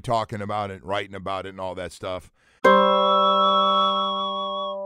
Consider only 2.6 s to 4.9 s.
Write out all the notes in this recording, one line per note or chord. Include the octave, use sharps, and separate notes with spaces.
G3 C5 C#6 E6